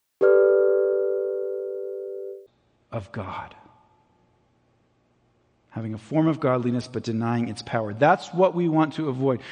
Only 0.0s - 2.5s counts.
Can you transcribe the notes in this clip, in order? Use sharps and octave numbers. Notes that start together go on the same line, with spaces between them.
G4 A4 B4 D5 F6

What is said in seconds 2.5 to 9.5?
of God. Having a form of godliness but denying its power. That's what we want to avoid.